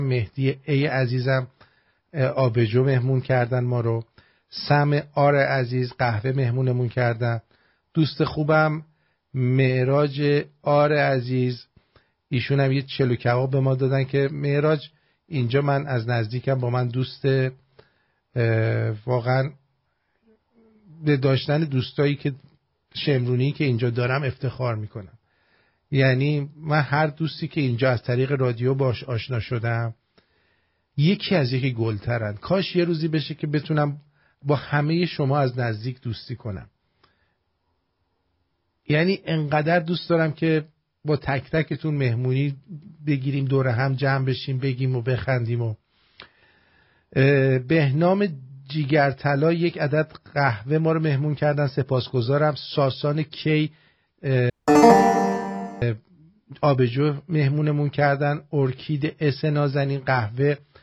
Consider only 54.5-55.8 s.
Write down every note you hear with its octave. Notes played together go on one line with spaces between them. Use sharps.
D3
D4
A#3
G3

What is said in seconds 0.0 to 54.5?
مهدی ای عزیزم آبجو مهمون کردن ما رو. سم آر عزیز قهوه مهمونمون کردن. دوست خوبم معراج آر عزیز. ایشون هم یه چلو کباب به ما دادن که معراج اینجا من از نزدیکم با من دوست واقعا به داشتن دوستایی که شمرونی که اینجا دارم افتخار می‌کنم. یعنی من هر دوستی که اینجا از طریق رادیو باش آشنا شدم یکی از یکی گلترن. کاش یه روزی بشه که بتونم با همه شما از نزدیک دوستی کنم. یعنی انقدر دوست دارم که با تک تکتون مهمونی بگیریم دور هم جمع بشیم بگیم و بخندیم و بهنام جیگر طلا یک عدد قهوه ما رو مهمون کردن. سپاسگزارم. ساسان کی